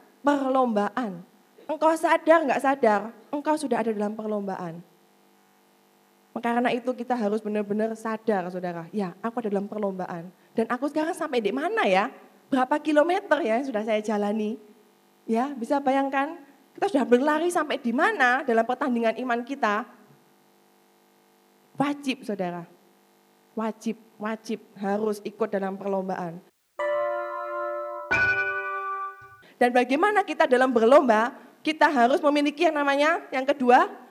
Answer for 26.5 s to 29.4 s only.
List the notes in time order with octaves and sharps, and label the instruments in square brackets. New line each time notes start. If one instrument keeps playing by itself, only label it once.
[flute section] F4 E6 [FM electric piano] D5 B5
[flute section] G4 D6 [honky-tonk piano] F#6 D7 D#7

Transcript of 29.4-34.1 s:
Dan bagaimana kita dalam berlomba? Kita harus memiliki yang namanya yang kedua,